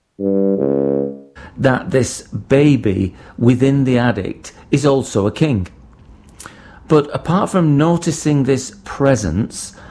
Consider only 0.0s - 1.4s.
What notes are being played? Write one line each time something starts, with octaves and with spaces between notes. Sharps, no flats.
G2
C#2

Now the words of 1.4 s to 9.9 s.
that this baby within the addict is also a king. But apart from noticing this presence,